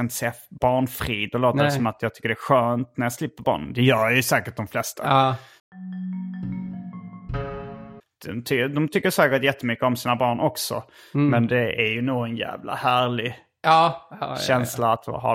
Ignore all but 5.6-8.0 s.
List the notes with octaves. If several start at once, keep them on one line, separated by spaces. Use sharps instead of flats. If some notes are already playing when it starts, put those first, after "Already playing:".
F#3
F#3
A#3
F#3
C#3
A#3
F3
A2
A2
C3
C#3 F3
A3
A2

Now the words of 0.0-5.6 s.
inte säga barnfri. Då låter Nej. som att jag tycker det är skönt när jag slipper barn. Det gör ju säkert de flesta. Ja.